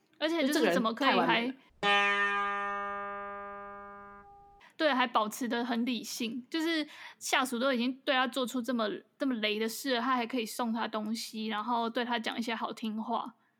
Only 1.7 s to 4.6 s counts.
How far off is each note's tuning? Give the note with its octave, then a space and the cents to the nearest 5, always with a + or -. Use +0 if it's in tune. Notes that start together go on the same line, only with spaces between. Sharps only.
G3 +45